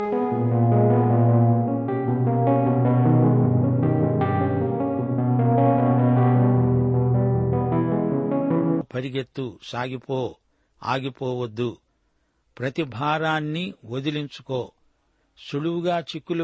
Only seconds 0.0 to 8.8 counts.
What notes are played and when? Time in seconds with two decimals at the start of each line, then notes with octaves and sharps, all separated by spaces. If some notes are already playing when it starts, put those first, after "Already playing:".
Already playing: G#3 G#4
0.12 B3
0.32 A#2
0.51 A#2
0.72 G#3
0.90 B3
1.10 A#2
1.29 A#2
1.49 A#3
1.68 C#4
1.88 B2 G4
2.08 B2
2.27 A#3
2.47 C#4
2.66 B2
2.85 B2
3.05 D#3
3.24 G#3
3.44 G2
3.64 C#4
3.83 D#3 G4
4.03 G#3
4.21 G2 G4
4.41 C#4
4.61 A#3
4.80 C#4
4.99 B2
5.19 B2
5.39 A#3
5.58 C#4
5.78 B2
5.98 B2
6.17 B2 G4
6.36 G3
6.56 E2
6.76 B3
6.94 B2
7.14 G3
7.34 E2
7.53 B3
7.72 E3 E4
7.92 G#3
8.12 C#3
8.31 C#4
8.50 E3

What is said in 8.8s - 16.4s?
పరిగెత్తు. సాగిపో ఆగిపోవద్దు. ప్రతి భారాన్ని వదిలించుకో. సులువుగా చిక్కులు